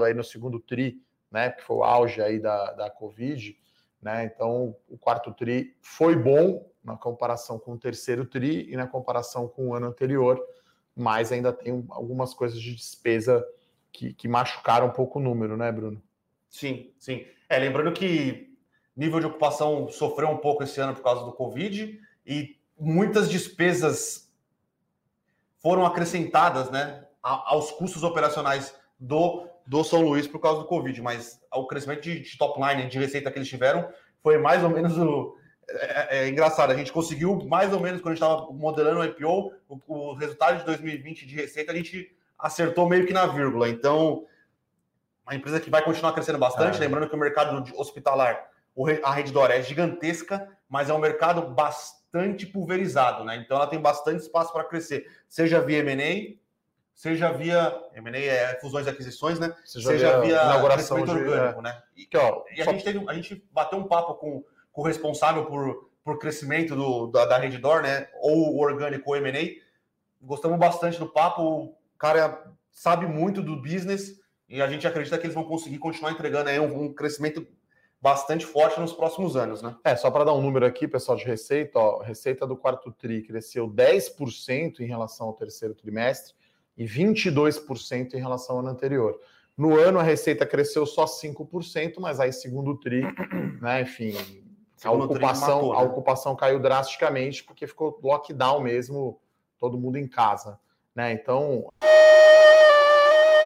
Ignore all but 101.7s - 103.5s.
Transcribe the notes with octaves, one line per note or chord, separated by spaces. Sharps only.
D#5
D5
D#5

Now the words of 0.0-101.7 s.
aí no segundo tri, né, que foi o auge aí da, da Covid, né? Então, o quarto tri foi bom na comparação com o terceiro tri e na comparação com o ano anterior, mas ainda tem algumas coisas de despesa que, que machucaram um pouco o número, né, Bruno? Sim, sim. É, lembrando que nível de ocupação sofreu um pouco esse ano por causa do Covid e muitas despesas foram acrescentadas, né? Aos custos operacionais do, do São Luís por causa do Covid, mas o crescimento de, de top line, de receita que eles tiveram, foi mais ou menos o. É, é, é engraçado, a gente conseguiu mais ou menos quando a gente estava modelando o IPO, o, o, resultado de 2020 de receita, a gente acertou meio que na vírgula. Então, uma empresa que vai continuar crescendo bastante, é. lembrando que o mercado hospitalar, a Redditor é gigantesca, mas é um mercado bastante pulverizado, né? Então ela tem bastante espaço para crescer, seja via M&A, seja via M&A é fusões e aquisições, né? Seja, seja via, via inauguração de, orgânico, é. né? E, que, ó, e a, só... gente teve, a gente bateu um papo com, com o responsável por, por crescimento do, da, da Reddor, né? Ou orgânico ou M&A. Gostamos bastante do papo. O cara sabe muito do business e a gente acredita que eles vão conseguir continuar entregando aí um, um crescimento bastante forte nos próximos anos, né? É, só para dar um número aqui, pessoal, de receita, ó, receita do quarto TRI cresceu 10% em relação ao terceiro trimestre e 22% em relação ao ano anterior. No ano a receita cresceu só 5%, mas aí segundo TRI, né, enfim, a ocupação, matou, né? a ocupação caiu drasticamente porque ficou lockdown mesmo, todo mundo em casa, né? Então,